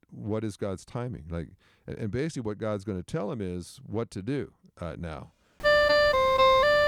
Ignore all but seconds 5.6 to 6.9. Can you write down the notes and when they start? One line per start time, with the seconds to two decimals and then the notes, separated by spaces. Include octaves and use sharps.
5.65 D5
5.89 D5
6.13 C5
6.38 C5
6.63 D5